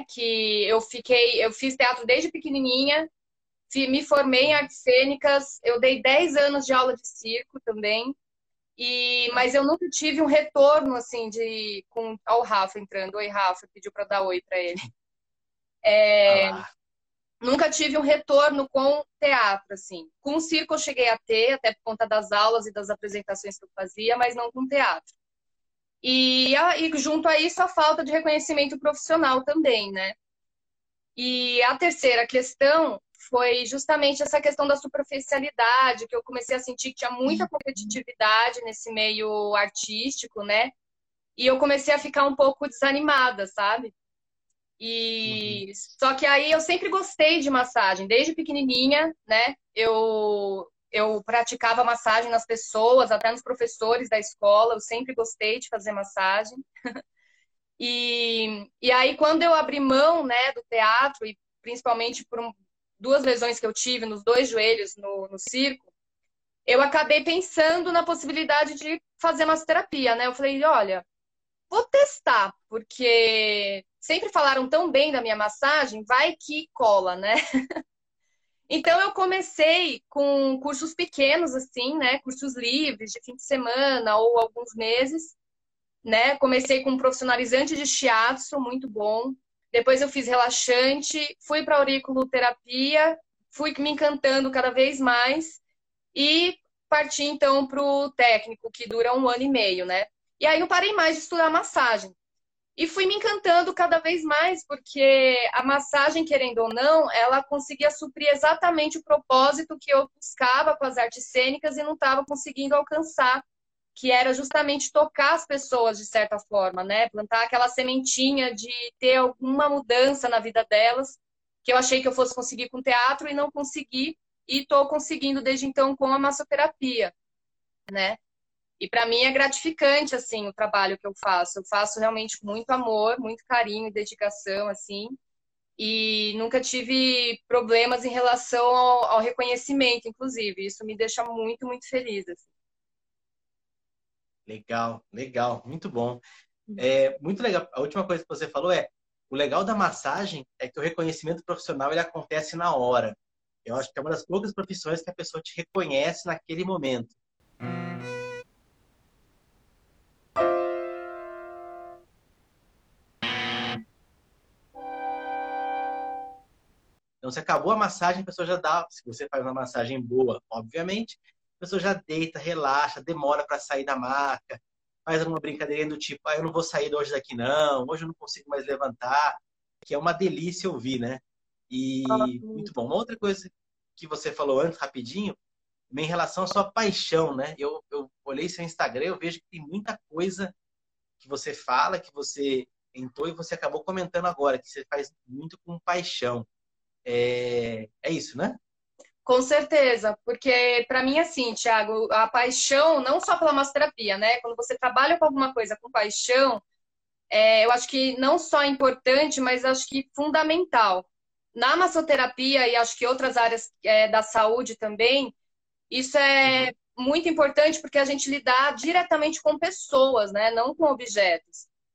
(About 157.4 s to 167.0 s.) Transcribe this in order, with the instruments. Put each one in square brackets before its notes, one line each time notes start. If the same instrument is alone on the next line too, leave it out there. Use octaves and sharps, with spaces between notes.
[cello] B2 F3
B4
[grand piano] F4 C5 D#5 E5 D6
[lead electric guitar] A#2 B3
[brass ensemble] C#4 D#4 B4 C#5 G5